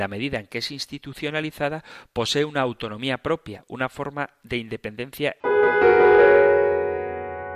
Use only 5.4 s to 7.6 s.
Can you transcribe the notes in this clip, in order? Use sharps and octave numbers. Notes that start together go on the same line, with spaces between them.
G#4 B4
G#4 B4
F#4 A#4
G#4 B4
A#4 C#5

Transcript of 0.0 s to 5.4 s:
la medida en que es institucionalizada, posee una autonomía propia, una forma de independencia